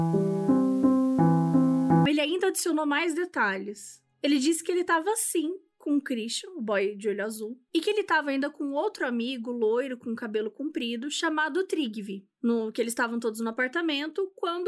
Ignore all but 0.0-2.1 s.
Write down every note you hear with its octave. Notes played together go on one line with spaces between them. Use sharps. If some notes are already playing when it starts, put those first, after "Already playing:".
Already playing: E3
G3
C4
C4
E3
C4
E3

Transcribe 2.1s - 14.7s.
ele ainda adicionou mais detalhes. Ele disse que ele estava assim com o Christian, o boy de olho azul, e que ele estava ainda com outro amigo loiro com cabelo comprido chamado Trigvi, no que eles estavam todos no apartamento quando